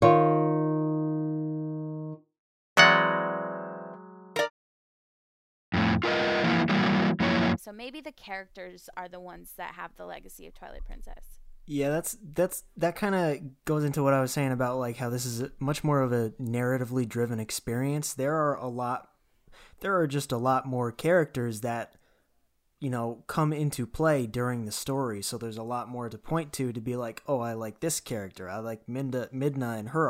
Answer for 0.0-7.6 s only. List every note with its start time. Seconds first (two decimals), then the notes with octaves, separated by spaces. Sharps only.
0.02 D#3 F4 C#5
2.77 E3 F#3 G#3 C4 D5 F#5
4.36 A#4 D5
5.74 F2 A2
6.03 F4 A#4 B4 D#5
6.44 E3 F3 A#3 E4 F4
6.69 E3 F#3 G3 A#3
7.20 F#2 F3 F#3 A#3 E4 C#5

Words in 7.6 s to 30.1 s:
So maybe the characters are the ones that have the legacy of Twilight Princess. Yeah, that's that's that kind of goes into what I was saying about like how this is much more of a narratively driven experience. There are a lot there are just a lot more characters that you know come into play during the story so there's a lot more to point to to be like oh i like this character i like Minda, midna and her